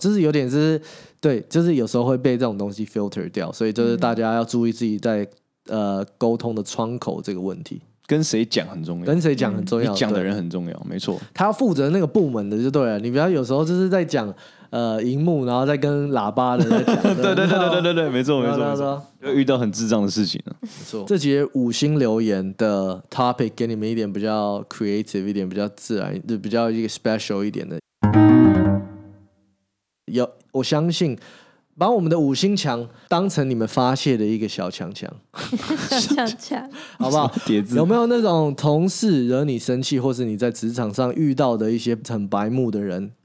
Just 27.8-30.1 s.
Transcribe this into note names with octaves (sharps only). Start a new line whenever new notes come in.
G#2
A2 D#4
B2
G2
F#2
G2